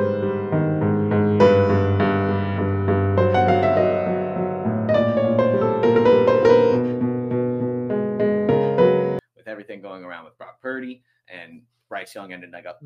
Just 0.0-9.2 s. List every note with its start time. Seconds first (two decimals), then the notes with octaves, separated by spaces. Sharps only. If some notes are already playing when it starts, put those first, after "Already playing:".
Already playing: G#2 G3 B4 C5
0.22 G3
0.52 D#3
0.81 G#2
1.11 G#2
1.40 G2 B4
1.70 G2
2.00 G2
2.29 G3
2.58 G2
2.88 G2
3.17 F#3 C5
3.34 F#5
3.47 F#3 F5
3.63 E5
3.77 F#3 D#5
4.06 F#3
4.36 F#3
4.65 A2
4.89 D#5
4.94 A#2 D5
5.17 C#5
5.24 A#2
5.39 C5
5.53 G3
5.61 A4
5.83 A#2 A#4
5.96 A#4
6.05 B4
6.13 G3
6.27 C5
6.42 A#2 A#4
6.49 B4
6.72 B2
7.01 B2
7.31 B2
7.60 B2
7.90 G#3
8.20 G#3
8.49 C#3 A#4
8.78 F#3 B4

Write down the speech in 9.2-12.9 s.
with everything going around with Brock Purdy and Bryce Young ended up mm-hmm.